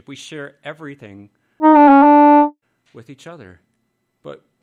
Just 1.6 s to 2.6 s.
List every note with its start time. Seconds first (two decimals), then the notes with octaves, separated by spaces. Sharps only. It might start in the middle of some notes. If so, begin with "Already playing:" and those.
1.62 D#4
1.76 D4
1.89 C#4
2.03 D4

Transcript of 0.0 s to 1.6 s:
We share everything